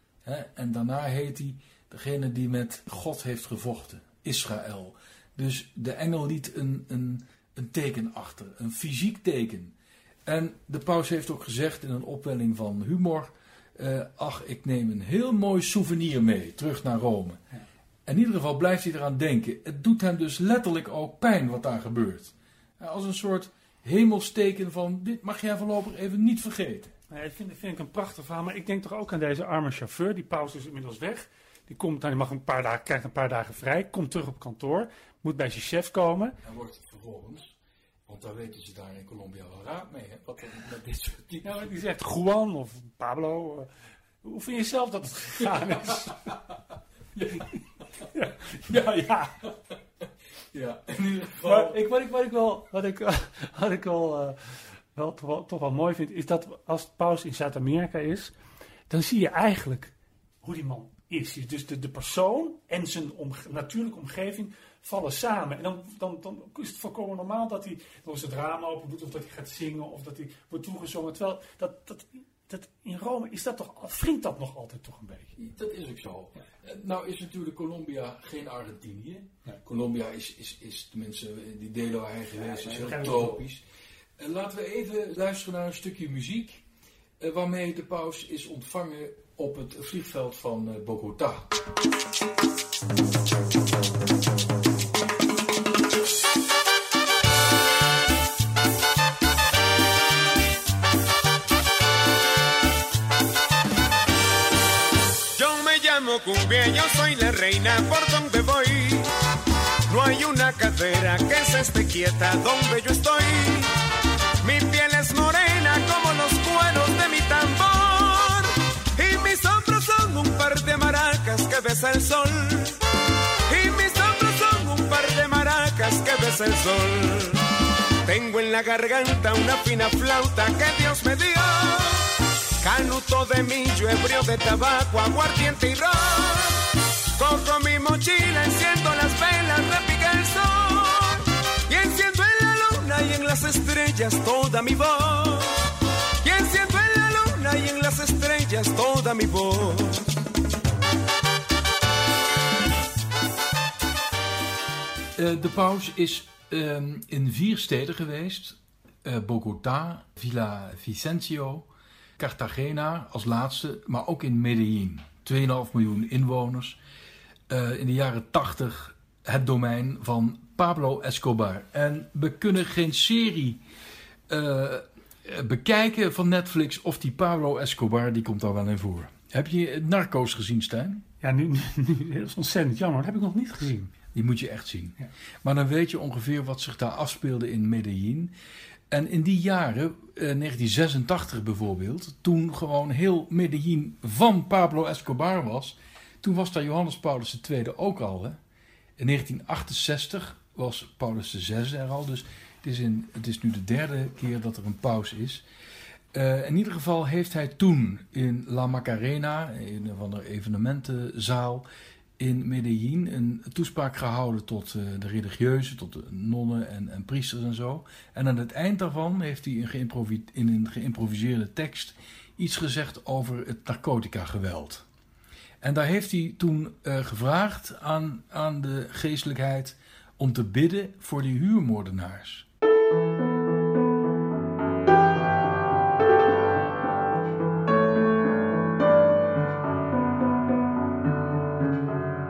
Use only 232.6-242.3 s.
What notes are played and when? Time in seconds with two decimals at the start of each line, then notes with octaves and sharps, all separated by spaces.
232.62 E4 A4
232.91 E3
233.19 B3
233.47 E3
233.75 B3
234.03 E3
234.31 F#2
234.59 F#2
234.87 E3 G4
235.15 G1
235.43 G1
235.71 G1
235.99 G1 A4
236.09 G4
236.19 A4
236.28 G2
236.55 G1
236.83 G2
237.12 E3
237.40 E3
237.68 A3 C#5
237.96 A3
238.24 G2
238.52 E3
238.80 G2 D5
239.08 D4
239.36 D3
239.64 F#2
239.92 B3
240.20 B3
240.48 B3
240.76 F#2
241.04 D3
241.32 D3
241.60 C#3
241.88 F#2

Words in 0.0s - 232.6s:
Hè? En daarna heet hij degene die met God heeft gevochten, Israël. Dus de engel liet een, een, een teken achter, een fysiek teken. En de paus heeft ook gezegd in een opwelling van humor: uh, Ach, ik neem een heel mooi souvenir mee, terug naar Rome. Ja. In ieder geval blijft hij eraan denken. Het doet hem dus letterlijk ook pijn wat daar gebeurt. Als een soort hemelsteken van dit mag jij voorlopig even niet vergeten. Nee, dat vind, vind ik een prachtig verhaal. Maar ik denk toch ook aan deze arme chauffeur. Die pauze is inmiddels weg. Die, komt, nou, die mag een paar dagen, krijgt een paar dagen vrij. Komt terug op kantoor. Moet bij zijn chef komen. En wordt vervolgens, want daar weten ze daar in Colombia wel raad mee. Hè? Wat met dit soort dingen. Ja, die zegt Juan of Pablo. eh, hoe vind je zelf dat het gegaan is? ja, ja, ja. Ja, in ieder geval. Maar ik, wat, ik, wat ik wel, wat ik, wat ik wel, eh, wel, toch wel, toch wel mooi vind, is dat als de paus in Zuid-Amerika is, dan zie je eigenlijk hoe die man is. Dus de, de persoon en zijn omge- natuurlijke omgeving vallen samen. En dan, dan, dan is het volkomen normaal dat hij eens het raam open doet, of dat hij gaat zingen, of dat hij wordt toegezongen. Terwijl dat, dat, dat in Rome is dat toch, wringt dat nog altijd toch een beetje. Dat is ook zo. Eh, Nou is natuurlijk Colombia geen Argentinië. Nee. Colombia is, is, is tenminste, eh, die delen waar hij geweest is, heel tropisch. Eh, laten we even luisteren naar een stukje muziek. Eh, waarmee de paus is ontvangen op het vliegveld van eh, Bogota. Cumbia, yo soy la reina por donde voy. No hay una cadera que se esté quieta donde yo estoy. Mi piel es morena como los de mi tambor. Y mis hombros son un par de maracas que besa el sol. Y mis hombros son un par de maracas que besa el sol. Tengo en la garganta una fina flauta que Dios me dio. Canuto de millo, ebrio de tabaco, aguardiente y ron. Cojo mi mochila, enciendo las velas, repica el. Y enciendo en la luna y en las estrellas toda mi voz. Luna y en las estrellas toda mi voz. Eh, de paus is ehm, in vier steden geweest. Eh, Bogota, Villa Vicencio, Cartagena als laatste, maar ook in Medellin. 2,5 miljoen inwoners. Eh, in de jaren 80 het domein van Pablo Escobar. En we kunnen geen serie bekijken van Netflix of die Pablo Escobar, die komt daar wel in voor. Heb je Narcos gezien, Stijn? Ja, nu, nu dat is ontzettend jammer. Dat heb ik nog niet gezien. Die moet je echt zien. Ja. Maar dan weet je ongeveer wat zich daar afspeelde in Medellin. En in die jaren, eh, 1986 bijvoorbeeld, toen gewoon heel Medellin van Pablo Escobar was, toen was daar Johannes Paulus II ook al. Hè? In 1968 was Paulus VI er al, dus het is, in, het is nu de derde keer dat er een paus is. Eh, in ieder geval heeft hij toen in La Macarena, in een van de evenementenzaal in Medellin, een toespraak gehouden tot eh, de religieuzen, tot de nonnen en, en priesters en zo. En aan het eind daarvan heeft hij in, een geïmproviseerde tekst iets gezegd over het narcotica-geweld. En daar heeft hij toen eh, gevraagd aan, aan de geestelijkheid om te bidden voor die huurmoordenaars.